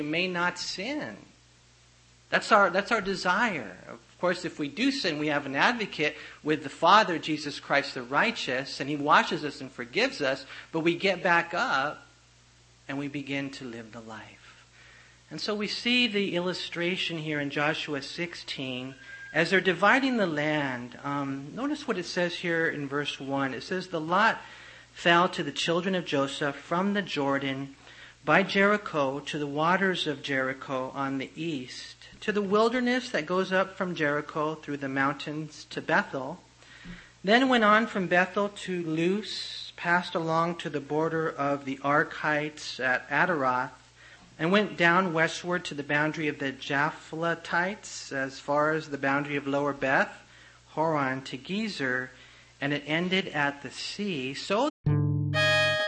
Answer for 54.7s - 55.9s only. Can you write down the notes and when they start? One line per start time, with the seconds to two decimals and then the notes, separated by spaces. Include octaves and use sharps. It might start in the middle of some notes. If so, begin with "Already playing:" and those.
54.86 G#2 D3
55.34 D#5 G#5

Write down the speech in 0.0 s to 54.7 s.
you may not sin. That's our, that's our desire. Of course, if we do sin, we have an advocate with the Father, Jesus Christ the righteous, and He washes us and forgives us, but we get back up and we begin to live the life. And so we see the illustration here in Joshua 16 as they're dividing the land. Um, notice what it says here in verse 1. It says, The lot fell to the children of Joseph from the Jordan by Jericho to the waters of Jericho on the east to the wilderness that goes up from Jericho through the mountains to Bethel, then went on from Bethel to Luz, passed along to the border of the Archites at Ataroth, and went down westward to the boundary of the Japhletites as far as the boundary of Lower Beth, Horon to Gezer, and it ended at the sea. So